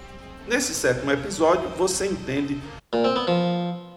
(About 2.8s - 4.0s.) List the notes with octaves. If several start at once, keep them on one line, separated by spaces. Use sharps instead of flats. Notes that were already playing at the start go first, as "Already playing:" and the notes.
A#2
C4
B3
F3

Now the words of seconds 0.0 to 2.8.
Nesse sétimo episódio, você entende